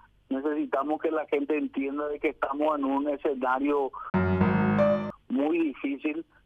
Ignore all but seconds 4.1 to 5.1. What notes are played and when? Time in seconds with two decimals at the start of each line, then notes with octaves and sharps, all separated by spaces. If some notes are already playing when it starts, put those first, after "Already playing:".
4.14 F#2
4.41 G#1
4.79 D5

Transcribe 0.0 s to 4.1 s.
Necesitamos que la gente entienda de que estamos en un escenario